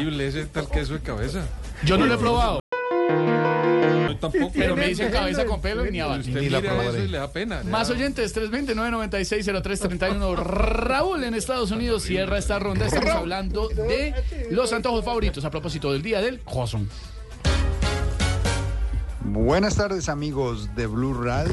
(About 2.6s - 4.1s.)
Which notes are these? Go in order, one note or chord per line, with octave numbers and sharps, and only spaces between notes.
B4
F4
D#3
A#3
B4
F4
D#3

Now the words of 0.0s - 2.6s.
horrible ese tal queso de cabeza. Yo no lo he probado.